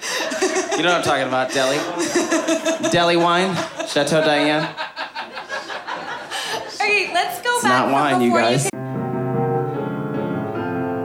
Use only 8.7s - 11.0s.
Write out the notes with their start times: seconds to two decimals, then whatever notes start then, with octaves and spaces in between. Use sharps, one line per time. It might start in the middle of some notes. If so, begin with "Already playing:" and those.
8.73 C3
8.93 D#3 F#3 A#3
9.13 C3
9.33 D#3 F#3 A#3
9.54 D3
9.74 F3 G#3 C#4
9.94 D3
10.14 F3 G#3 C#4
10.34 A2
10.55 F3 A3 C4 F4
10.76 A2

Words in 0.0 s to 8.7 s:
know what I'm talking about, Deli? Deli wine? Chateau Diane? Okay, let's go It's back not wine, you before guys.